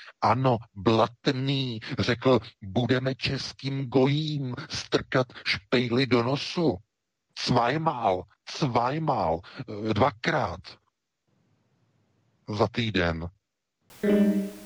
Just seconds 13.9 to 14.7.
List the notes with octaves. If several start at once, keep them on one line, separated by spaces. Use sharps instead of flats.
G3 G#3 D#4